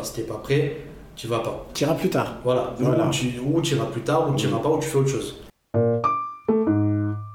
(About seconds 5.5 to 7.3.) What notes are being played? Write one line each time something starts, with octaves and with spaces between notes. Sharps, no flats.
A#2
D6
A3
G#2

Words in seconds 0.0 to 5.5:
Si tu pas prêt, tu vas pas. Tu iras plus tard. Voilà, Voilà. Ou, tu, ou tu iras plus tard, ou tu iras pas, ou tu fais autre chose.